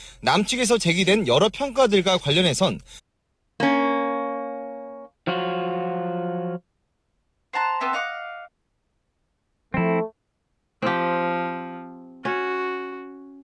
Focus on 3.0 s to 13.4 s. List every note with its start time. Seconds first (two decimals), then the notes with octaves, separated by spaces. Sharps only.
3.60 A#3 C#4
5.27 F3 F#3 F4 F#4
7.53 C5 F#5 A5 A#5
7.80 B3 C4 A4 E5
7.93 D#5 F5 F#5 D6
9.74 F3 F#3 A3 C4 E4
10.82 F3 C4 G4
12.25 C#4 F#4